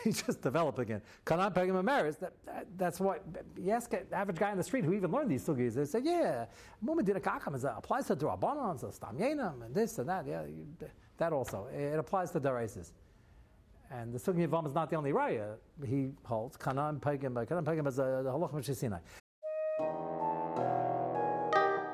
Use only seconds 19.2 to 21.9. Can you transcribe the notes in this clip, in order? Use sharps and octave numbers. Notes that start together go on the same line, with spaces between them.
D#5
E2 D#3 D#4
A5
B2 C#5 F5
A#4 G#5
G4 D#5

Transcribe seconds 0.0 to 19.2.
He's just developing it. Kanaim Pegim Ameris, that, that, that's ask an average guy in the street who even learned these sugis, they say, yeah, Mumadina Kakam is, applies to Drabanans, Stamyenam, and this and that. Yeah, that also. It applies to Daraisis. And the Sugi Yavam is not the only raya. He holds Kanan Pegim, uh, Kanan Pegim is a halach Mishisinai.